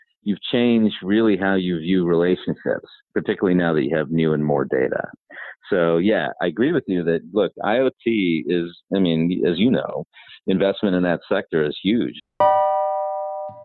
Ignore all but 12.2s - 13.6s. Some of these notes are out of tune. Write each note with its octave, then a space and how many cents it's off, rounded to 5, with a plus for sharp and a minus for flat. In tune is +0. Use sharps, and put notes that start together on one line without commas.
D5 +35 G5 -40 B5 -25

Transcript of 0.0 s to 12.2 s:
you've changed really how you view relationships, particularly now that you have new and more data. So yeah, I agree with you that look, IoT is I mean, as you know, investment in that sector is huge.